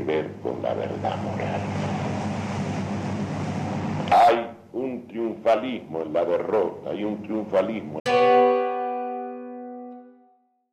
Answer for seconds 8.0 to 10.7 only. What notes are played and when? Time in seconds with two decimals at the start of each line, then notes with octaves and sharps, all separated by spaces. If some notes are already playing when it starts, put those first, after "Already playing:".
8.06 B3 G4 B4 C#5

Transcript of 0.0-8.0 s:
ver con la verdad moral. Hay un triunfalismo en la derrota, hay un triunfalismo